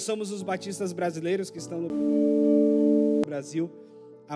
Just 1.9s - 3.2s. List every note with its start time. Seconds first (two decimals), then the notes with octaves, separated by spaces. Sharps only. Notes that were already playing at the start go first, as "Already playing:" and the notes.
Already playing: A3 D4 A4 D5
2.09 A3 D4 A4 D5
2.42 A3 D4 A4 D5
2.75 A3 D4 A4 D5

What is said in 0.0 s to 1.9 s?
somos os batistas brasileiros que estão no